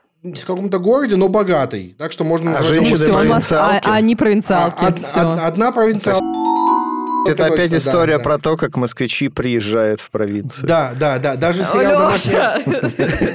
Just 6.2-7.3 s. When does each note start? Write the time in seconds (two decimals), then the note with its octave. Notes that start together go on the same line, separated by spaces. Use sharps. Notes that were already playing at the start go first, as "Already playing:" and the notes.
Already playing: A#3 C#4 E4 F#5
6.34 A5
6.45 A#5
6.56 B5
6.67 B3 D#4 F#4 C6
7.07 B5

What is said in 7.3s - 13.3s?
То есть это опять точно, история да, про да. то, как москвичи приезжают в провинцию. Да, да, да. Даже сериал «Домашний...»